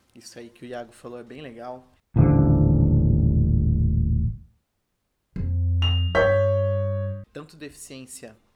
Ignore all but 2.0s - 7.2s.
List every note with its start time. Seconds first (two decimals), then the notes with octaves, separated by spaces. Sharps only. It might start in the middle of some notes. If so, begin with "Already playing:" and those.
2.16 D#1 A1 D3 F3
5.36 F2
5.82 F7
6.15 G2 C#5 G6 B6